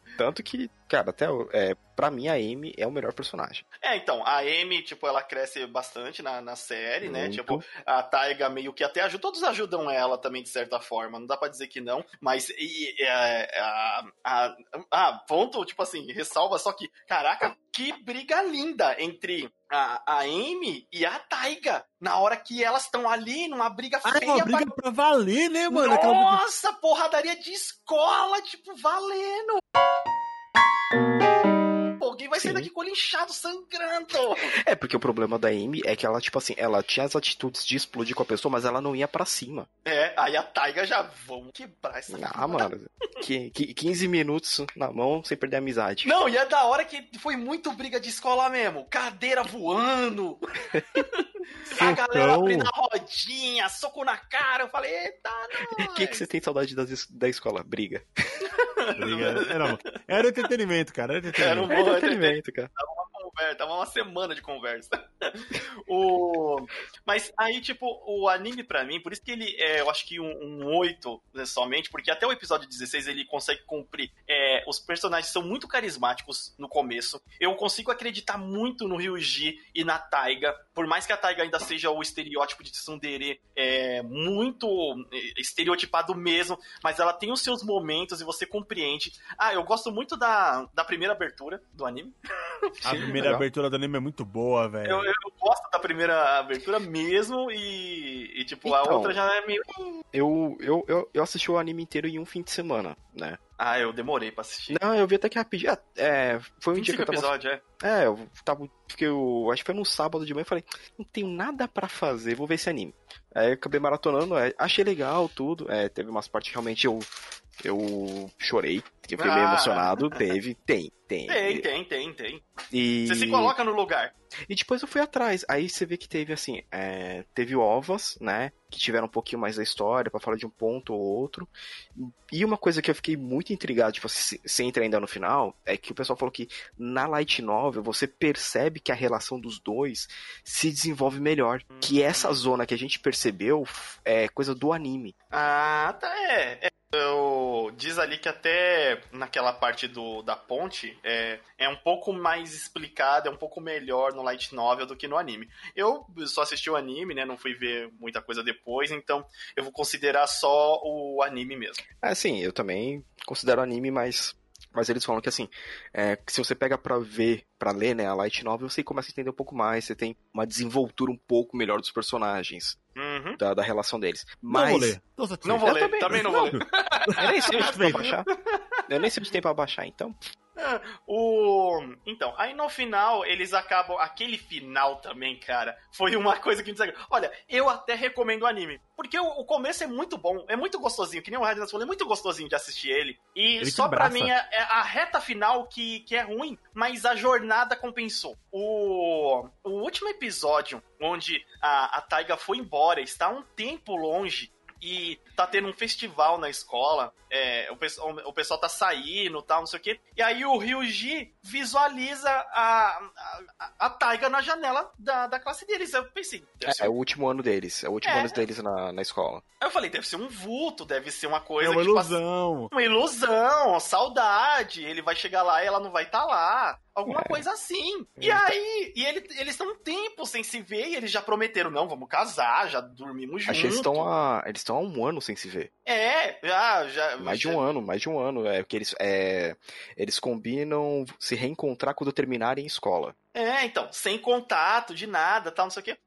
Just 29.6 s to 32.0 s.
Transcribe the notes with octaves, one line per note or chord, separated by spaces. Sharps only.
C#5 F5 F#5 B5
A#5
A#5 C6 C#6 G#6 B6
B2 A#3 A6
G4 G#4 D#5
G3 D#4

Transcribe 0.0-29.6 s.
Tanto que, cara, até é, pra mim a Amy é o melhor personagem. É, então, a Amy, tipo, ela cresce bastante na, na série, né? Muito. Tipo, a Taiga meio que até ajuda, todos ajudam ela também, de certa forma. Não dá pra dizer que não, mas e, é, a, a, a ponto, tipo assim, ressalva só que, caraca, que briga linda entre entre a, a Amy e a Taiga. Na hora que elas estão ali numa briga Ah, é feia uma briga pra... pra valer, né, mano? Briga- Nossa, porradaria de escola, tipo, valendo.